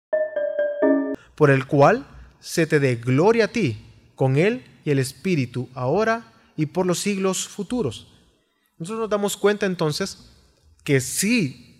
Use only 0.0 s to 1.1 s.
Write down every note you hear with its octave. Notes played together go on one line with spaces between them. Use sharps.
D#5
D5
D5
C#4 E4 G#4 D#5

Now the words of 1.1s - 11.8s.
por el cual se te dé gloria a ti, con Él y el Espíritu, ahora y por los siglos futuros. Nosotros nos damos cuenta entonces que sí,